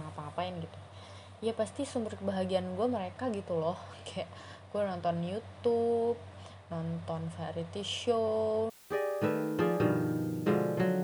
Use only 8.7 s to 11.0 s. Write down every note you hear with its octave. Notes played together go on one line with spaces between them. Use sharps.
G4 G#4 D5 D#5
D#3 A3 B4 E5
F3 G#4 D5
G2 B2 D#3 F3
B2 D3 F3 G#3
F3 F#3